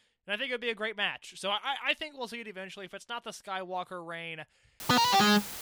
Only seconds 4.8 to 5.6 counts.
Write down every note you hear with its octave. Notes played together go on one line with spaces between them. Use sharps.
B3
A#4
B4
G4
G#3